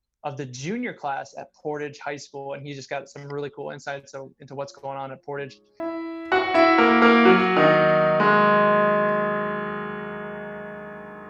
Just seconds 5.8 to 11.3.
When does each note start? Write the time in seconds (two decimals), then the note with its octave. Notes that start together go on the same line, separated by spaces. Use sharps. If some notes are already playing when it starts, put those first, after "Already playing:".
Already playing: E4 E5
6.32 F#4 F#5
6.54 E4 E5
6.78 A#3 A#4
7.02 A#3 A#4
7.25 F#3 F#4
7.56 D#3 D#4
8.20 G#3